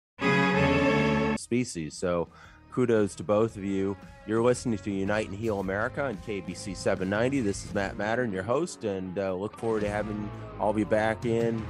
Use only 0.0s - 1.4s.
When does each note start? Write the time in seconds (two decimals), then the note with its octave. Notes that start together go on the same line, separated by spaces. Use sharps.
0.21 C#3 F#3 C#4 G#4 B4
0.55 E2 D3 G#3 C#4 A4 C#5
0.90 D2 D3 A3 C#4